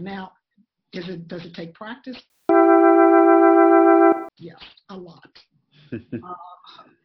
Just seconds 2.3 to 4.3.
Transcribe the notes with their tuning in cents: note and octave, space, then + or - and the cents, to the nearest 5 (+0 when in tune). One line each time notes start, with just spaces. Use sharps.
E4 +25 G4 +0